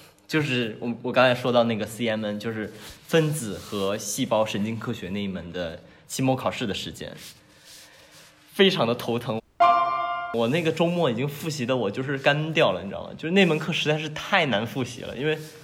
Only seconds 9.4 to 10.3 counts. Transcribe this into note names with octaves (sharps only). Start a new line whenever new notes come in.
F5 C6 D6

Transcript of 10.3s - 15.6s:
我那个周末已经复习的我就是干掉了，你知道吗？就是那门课实在是太难复习了，因为